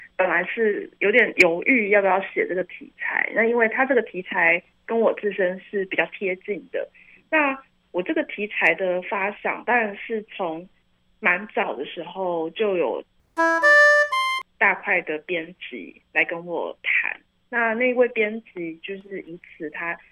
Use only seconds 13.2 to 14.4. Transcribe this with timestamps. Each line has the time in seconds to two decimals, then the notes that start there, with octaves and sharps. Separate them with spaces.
13.38 E4
13.63 D5
14.12 C6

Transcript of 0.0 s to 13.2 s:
本来是有点犹豫要不要写这个题材，那因为它这个题材。跟我自身是比较贴近的。那我这个题材的发想，当然是从蛮早的时候就有